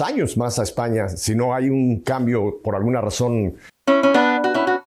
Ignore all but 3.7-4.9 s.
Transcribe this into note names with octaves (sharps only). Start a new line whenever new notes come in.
C#4 E4
C#4
B3 D4
F#4
C#4 E4
F#4